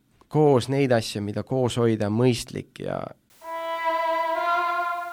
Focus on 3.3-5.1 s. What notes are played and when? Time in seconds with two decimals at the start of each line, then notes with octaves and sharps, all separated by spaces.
3.46 E4
4.37 F4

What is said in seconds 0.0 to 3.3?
koos neid asju, mida koos hoida on mõistlik ja